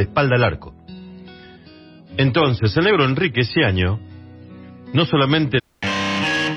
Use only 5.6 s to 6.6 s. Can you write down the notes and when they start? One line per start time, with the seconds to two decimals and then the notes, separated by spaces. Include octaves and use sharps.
5.84 G2 C5
6.22 D#3 C#5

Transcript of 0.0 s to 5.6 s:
espalda al arco. Entonces, el negro Enrique ese año no solamente